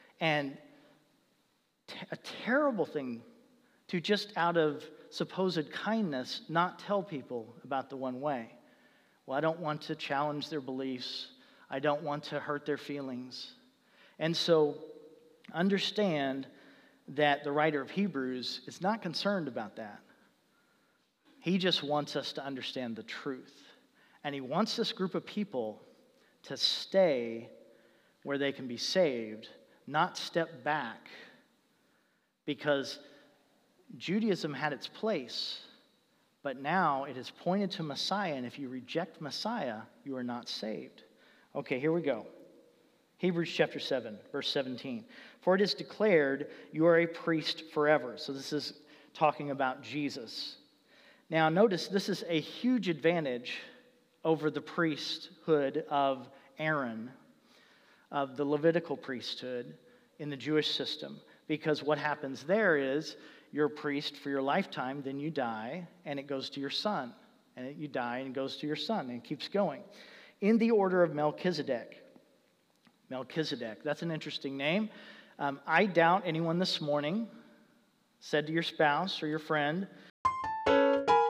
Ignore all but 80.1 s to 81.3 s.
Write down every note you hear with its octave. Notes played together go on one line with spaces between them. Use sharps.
C6
A5
C#4 A4 B4 C#5
A#4 G#5 B5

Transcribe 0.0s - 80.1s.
and a terrible thing to just out of supposed kindness not tell people about the one way. Well, I don't want to challenge their beliefs, I don't want to hurt their feelings. And so, understand that the writer of Hebrews is not concerned about that. He just wants us to understand the truth. And he wants this group of people to stay where they can be saved, not step back because Judaism had its place, but now it has pointed to Messiah, and if you reject Messiah, you are not saved. Okay, here we go. Hebrews chapter 7, verse 17. For it is declared, You are a priest forever. So this is talking about Jesus. Now, notice this is a huge advantage over the priesthood of Aaron, of the Levitical priesthood in the Jewish system. Because what happens there is you're a priest for your lifetime, then you die, and it goes to your son. And you die and it goes to your son, and keeps going. In the order of Melchizedek. Melchizedek, that's an interesting name. Um, I doubt anyone this morning said to your spouse or your friend,